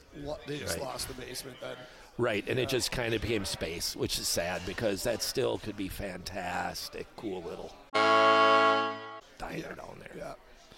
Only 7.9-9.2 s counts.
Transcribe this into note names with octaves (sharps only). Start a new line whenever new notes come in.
A2 C#4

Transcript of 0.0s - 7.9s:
lo- they just Right. lost the basement. Then Right, and it just kind of became space, which is sad because that still could be fantastic, cool little